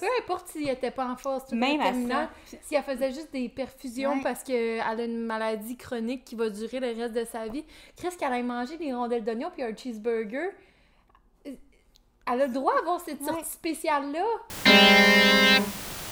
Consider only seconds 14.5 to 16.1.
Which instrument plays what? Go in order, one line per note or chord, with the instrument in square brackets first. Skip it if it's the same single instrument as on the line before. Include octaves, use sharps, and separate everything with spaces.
[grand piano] G3 G#3 [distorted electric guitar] C4